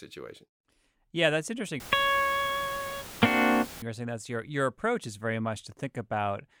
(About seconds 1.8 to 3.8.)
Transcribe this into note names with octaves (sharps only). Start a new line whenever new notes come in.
C#5
A#3 C4 D4 F#4